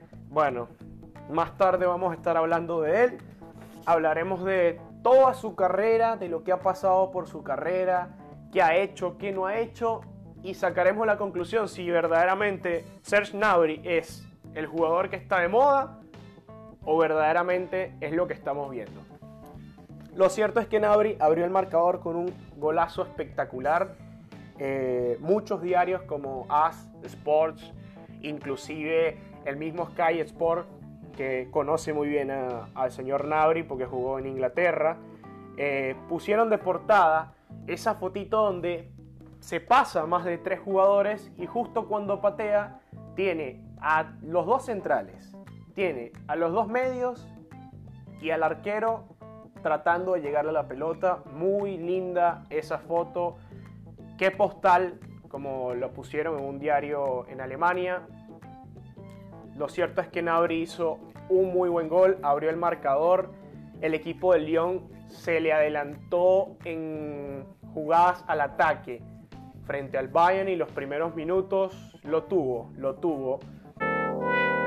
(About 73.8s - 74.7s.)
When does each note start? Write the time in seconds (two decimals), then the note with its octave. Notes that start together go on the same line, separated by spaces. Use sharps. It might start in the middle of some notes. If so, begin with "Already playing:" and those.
Already playing: D#2 D#3 G3 C4 A4
74.20 B4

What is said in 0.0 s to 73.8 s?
Bueno, más tarde vamos a estar hablando de él. Hablaremos de toda su carrera, de lo que ha pasado por su carrera, qué ha hecho, qué no ha hecho. y sacaremos la conclusión si verdaderamente Serge Gnabry es el jugador que está de moda o verdaderamente es lo que estamos viendo. Lo cierto es que Gnabry abrió el marcador con un golazo espectacular. Eh, muchos diarios como As Sports, inclusive el mismo Sky Sport, que conoce muy bien al señor Gnabry porque jugó en Inglaterra, eh, pusieron de portada esa fotito donde se pasa más de tres jugadores y justo cuando patea tiene a los dos centrales, tiene a los dos medios y al arquero tratando de llegarle a la pelota. Muy linda esa foto. Qué postal, como lo pusieron en un diario en Alemania. Lo cierto es que Nabri hizo un muy buen gol, abrió el marcador. El equipo del Lyon se le adelantó en jugadas al ataque frente al Bayern y los primeros minutos lo tuvo, lo tuvo.